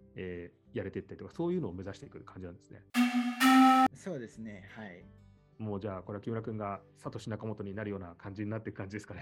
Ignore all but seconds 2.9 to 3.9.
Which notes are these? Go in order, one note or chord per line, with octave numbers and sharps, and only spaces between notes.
B3
C4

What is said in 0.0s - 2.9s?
えー、やれていったりとか、そういうのを目指していく感じなんですね。